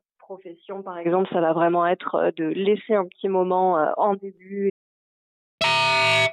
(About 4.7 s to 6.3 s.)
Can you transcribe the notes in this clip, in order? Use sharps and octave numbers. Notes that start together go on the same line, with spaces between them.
E5 A#5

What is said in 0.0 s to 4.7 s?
profession, par exemple, ça va vraiment être de laisser un petit moment euh, en début